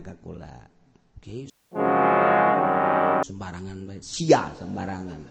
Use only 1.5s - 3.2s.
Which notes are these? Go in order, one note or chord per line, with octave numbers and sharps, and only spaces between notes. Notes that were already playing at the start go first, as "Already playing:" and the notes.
G#1 F#2 C#3 F3 G#3 F#4
G#1 F#2 D#3 G3